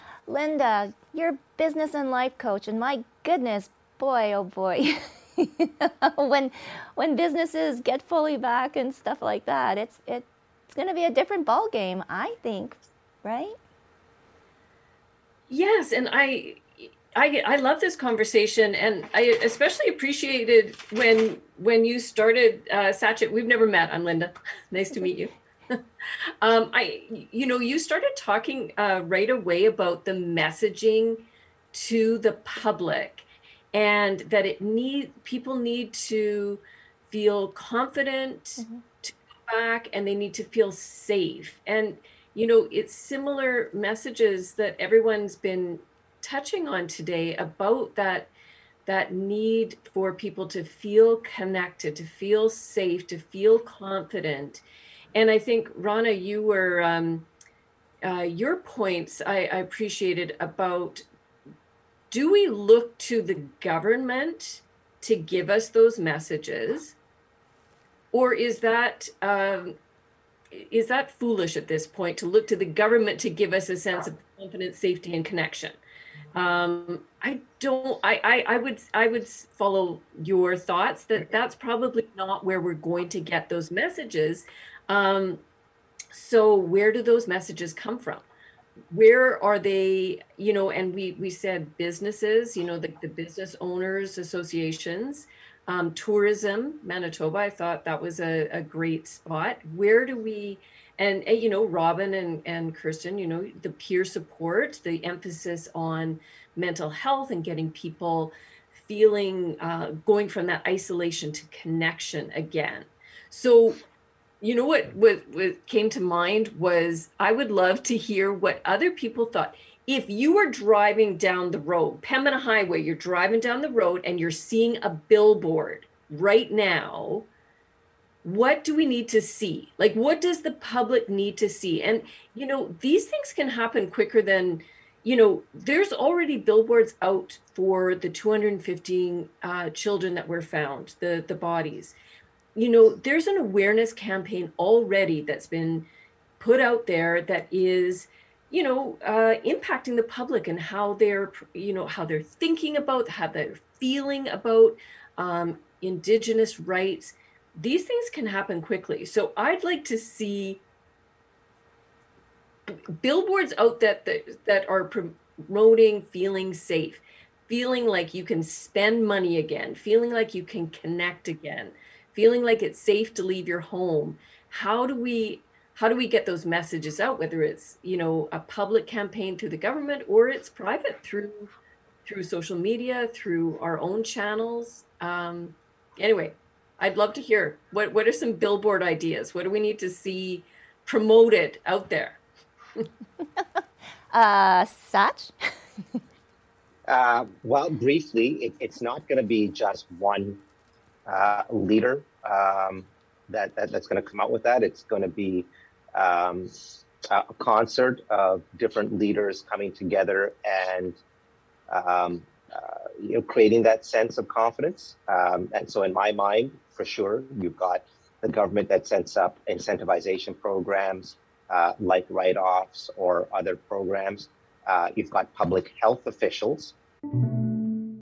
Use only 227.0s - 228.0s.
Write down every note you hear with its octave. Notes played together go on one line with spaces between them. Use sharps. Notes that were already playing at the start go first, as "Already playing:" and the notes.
D4
B2
A3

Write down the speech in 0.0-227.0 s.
Linda you're business and life coach and my goodness boy oh boy when when businesses get fully back and stuff like that it's it, it's going to be a different ball game i think right Yes, and I I I love this conversation, and I especially appreciated when when you started uh, Sachit. We've never met. I'm Linda. nice to meet you. um, I you know you started talking uh, right away about the messaging to the public, and that it need people need to feel confident mm-hmm. to come back, and they need to feel safe and you know, it's similar messages that everyone's been touching on today about that that need for people to feel connected, to feel safe, to feel confident. And I think Rana, you were um, uh, your points I, I appreciated about do we look to the government to give us those messages, or is that um, is that foolish at this point to look to the government to give us a sense of confidence, safety, and connection? Um, I don't. I, I I would I would follow your thoughts that that's probably not where we're going to get those messages. Um, so where do those messages come from? Where are they? You know, and we we said businesses. You know, the, the business owners associations um, tourism, Manitoba, I thought that was a, a great spot. Where do we, and, and, you know, Robin and, and Kirsten, you know, the peer support, the emphasis on mental health and getting people feeling, uh, going from that isolation to connection again. So, you know what, what, what came to mind was I would love to hear what other people thought if you are driving down the road, Pembina Highway, you're driving down the road and you're seeing a billboard right now, what do we need to see? Like, what does the public need to see? And, you know, these things can happen quicker than, you know, there's already billboards out for the 215 uh, children that were found, the, the bodies. You know, there's an awareness campaign already that's been put out there that is you know uh, impacting the public and how they're you know how they're thinking about how they're feeling about um, indigenous rights. These things can happen quickly. So i'd like to see billboards out that that, that are promoting feeling safe feeling like you can spend money again feeling like you can connect again feeling like it's safe to leave your home how do we how do we get those messages out whether it's you know a public campaign through the government or it's private through through social media through our own channels? Um, anyway i'd love to hear what what are some billboard ideas? What do we need to see promoted out there? Uh such uh, well briefly it, it's not going to be just one uh, leader um, that, that that's going to come out with that. It's going to be um, a concert of different leaders coming together and um, uh, you know creating that sense of confidence. Um, and so, in my mind, for sure, you've got the government that sets up incentivization programs uh, like write-offs or other programs. Uh, you've got public health officials